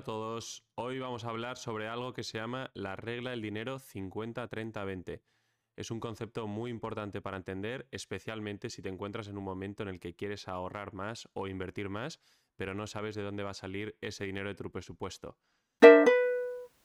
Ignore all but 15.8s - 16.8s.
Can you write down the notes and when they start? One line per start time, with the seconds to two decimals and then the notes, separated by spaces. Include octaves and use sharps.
15.82 D4 A#4 C5 E5
16.06 B4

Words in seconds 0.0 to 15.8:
a todos, hoy vamos a hablar sobre algo que se llama la regla del dinero 50-30-20. Es un concepto muy importante para entender, especialmente si te encuentras en un momento en el que quieres ahorrar más o invertir más, pero no sabes de dónde va a salir ese dinero de tu presupuesto.